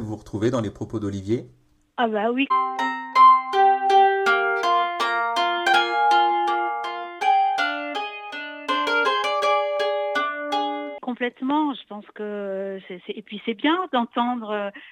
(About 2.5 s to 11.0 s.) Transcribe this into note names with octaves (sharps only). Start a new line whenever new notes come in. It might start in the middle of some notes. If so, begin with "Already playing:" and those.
Already playing: C4 G4 C6
C4 A#5
C4 C6
G4
G4
A#3
F4
A#3 A#5
F4
G5
A#3 G#5
F4
A#3
F4
G#4 G5
D4 F5
G#4 D#5
D4
D4 C5
A#4
G#4 C5
D5
G#4 D5
G#4
D4
G#4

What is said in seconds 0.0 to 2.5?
vous vous retrouvez dans les propos d'Olivier? Ah bah oui,